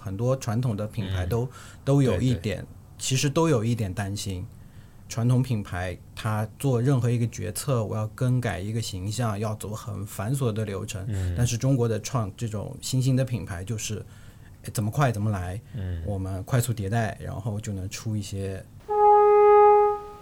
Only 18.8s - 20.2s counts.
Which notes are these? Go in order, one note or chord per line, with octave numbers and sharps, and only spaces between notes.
G#4